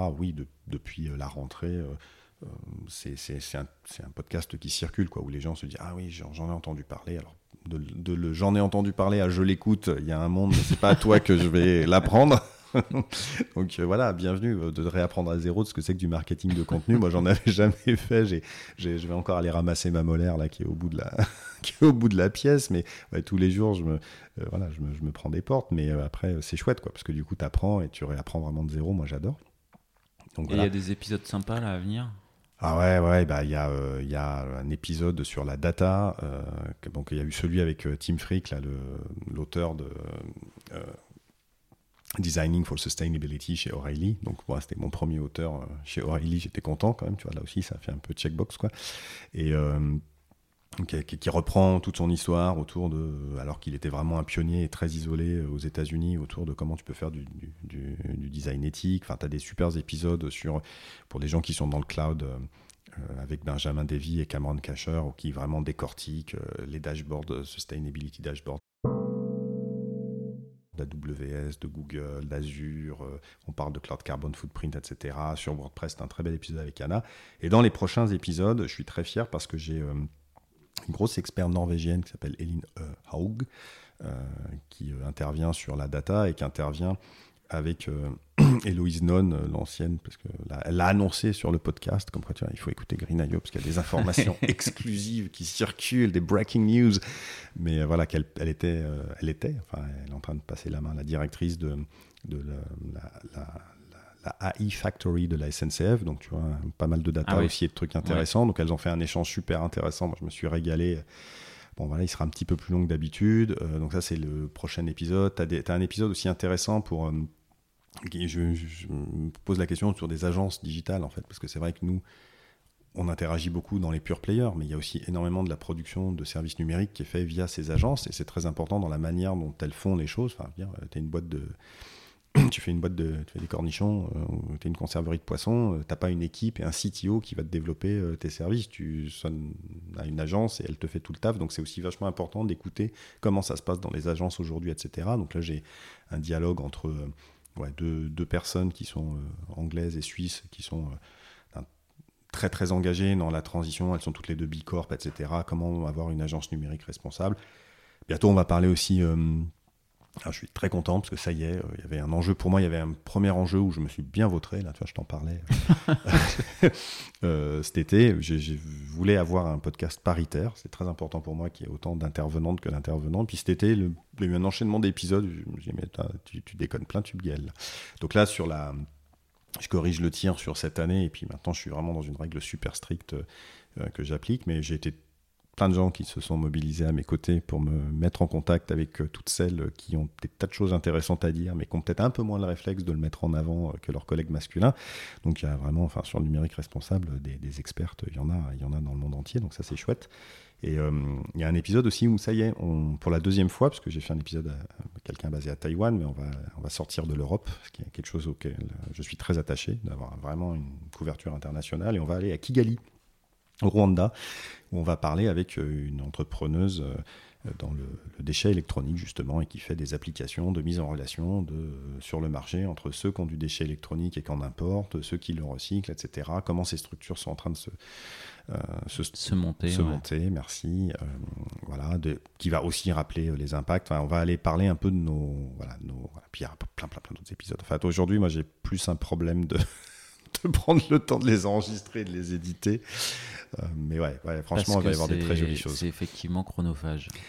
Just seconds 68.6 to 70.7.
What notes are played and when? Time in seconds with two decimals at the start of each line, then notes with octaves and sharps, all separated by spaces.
68.84 C3 G3 A3 B3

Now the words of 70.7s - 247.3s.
d'AWS, de Google, d'Azure. on parle de cloud carbon footprint, etc. Sur WordPress, c'est un très bel épisode avec Anna. Et dans les prochains épisodes, je suis très fier parce que j'ai une grosse experte norvégienne qui s'appelle Eline Haug, qui intervient sur la data et qui intervient avec euh, Héloïse Non, euh, l'ancienne, parce qu'elle l'a annoncé sur le podcast, comme quoi tu vois, il faut écouter Green.io, parce qu'il y a des informations exclusives qui circulent, des breaking news. Mais euh, voilà, qu'elle elle était, elle était, enfin, elle est en train de passer la main, la directrice de, de la, la, AI Factory de la SNCF, donc tu vois, pas mal de data ah aussi et de trucs intéressants. Donc elles ont fait un échange super intéressant. Moi, je me suis régalé. Bon, voilà, il sera un petit peu plus long que d'habitude. donc, ça, c'est le prochain épisode. Tu as, un épisode aussi intéressant pour je, me pose la question sur des agences digitales, en fait, parce que c'est vrai que nous, on interagit beaucoup dans les pure players, mais il y a aussi énormément de la production de services numériques qui est fait via ces agences, et c'est très important dans la manière dont elles font les choses. Enfin, tu as une boîte de, tu fais une boîte de, tu fais des cornichons, euh, tu as une conserverie de poissons, euh, t'as pas une équipe et un CTO qui va te développer euh, tes services. Tu sonnes à une agence et elle te fait tout le taf. Donc c'est aussi vachement important d'écouter comment ça se passe dans les agences aujourd'hui, etc. Donc là j'ai un dialogue entre ouais, deux, deux, personnes qui sont anglaises et suisses, qui sont très très engagées dans la transition. Elles sont toutes les deux Bicorp, etc. Comment avoir une agence numérique responsable? Bientôt on va parler aussi ah, je suis très content parce que ça y est, euh, il y avait un enjeu pour moi. Il y avait un premier enjeu où je me suis bien vautré. Là, tu vois, je t'en parlais euh, cet été. Je voulais avoir un podcast paritaire. C'est très important pour moi qu'il y ait autant d'intervenantes que d'intervenants. Puis cet été, il y a eu un enchaînement d'épisodes. Je me suis mais tu, déconnes plein, tu gueules. Donc là, sur la, je corrige le tir sur cette année. Et puis maintenant, je suis vraiment dans une règle super stricte euh, que j'applique. Mais j'ai été plein de gens qui se sont mobilisés à mes côtés pour me mettre en contact avec euh, toutes celles qui ont des tas de choses intéressantes à dire, mais qui ont peut-être un peu moins le réflexe de le mettre en avant euh, que leurs collègues masculins. Donc il y a vraiment, enfin sur le numérique responsable, des, des expertes, il y en a, il y en a dans le monde entier, donc ça c'est chouette. Et euh, il y a un épisode aussi où ça y est, on, pour la deuxième fois, parce que j'ai fait un épisode à, quelqu'un basé à Taïwan, mais on va, on va sortir de l'Europe, ce qui est quelque chose auquel je suis très attaché, d'avoir vraiment une couverture internationale, et on va aller à Kigali, au Rwanda, où on va parler avec euh, une entrepreneuse euh, dans le, déchet électronique justement et qui fait des applications de mise en relation de, sur le marché entre ceux qui ont du déchet électronique et qui en importent, ceux qui le recyclent, etc. Comment ces structures sont en train de se, euh, se, monter. Se monter, merci. voilà, de, qui va aussi rappeler les impacts. on va aller parler un peu de nos. Voilà, nos puis il y a plein, plein, plein d'autres épisodes. En aujourd'hui, moi j'ai plus un problème de de prendre le temps de les enregistrer et de les éditer. Euh, mais ouais, ouais franchement, il va y avoir des très jolies choses. C'est effectivement chronophage.